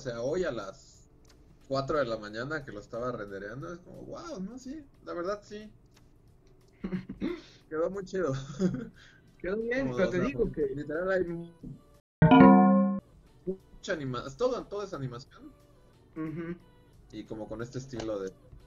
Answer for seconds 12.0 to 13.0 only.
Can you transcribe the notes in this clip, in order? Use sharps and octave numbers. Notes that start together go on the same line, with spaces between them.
E3
C4
G3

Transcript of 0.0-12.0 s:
sea, hoy a las 4 de la mañana que lo estaba rendereando, es como, wow, no, sí, la verdad sí, quedó muy chido. Quedó bien, Como, pero te digo que... Literal hay